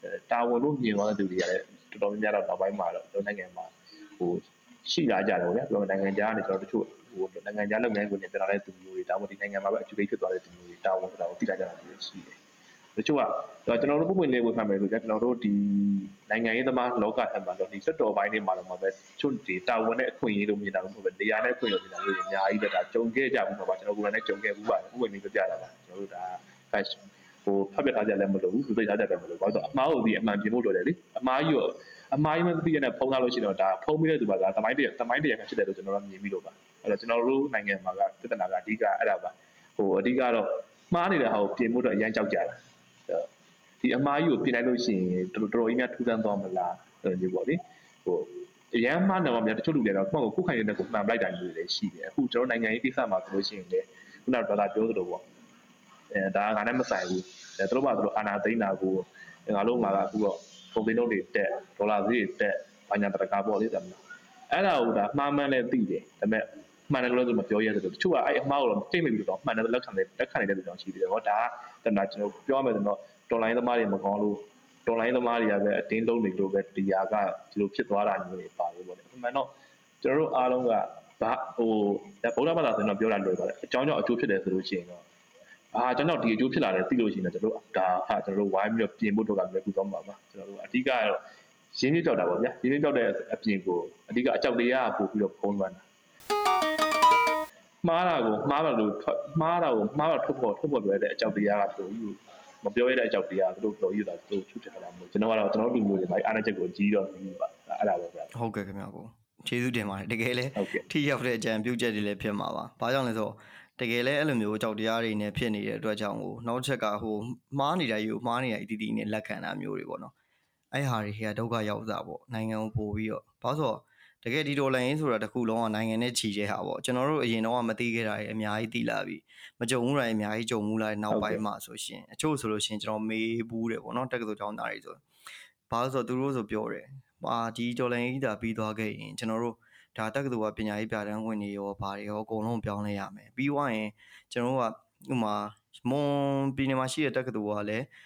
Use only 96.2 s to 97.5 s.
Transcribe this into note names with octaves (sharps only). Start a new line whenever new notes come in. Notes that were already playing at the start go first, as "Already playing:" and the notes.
G#4
F#4 A#5 D6
D#4
D#4 D#6
D#4 D6
B5 D#6
A#4
D#4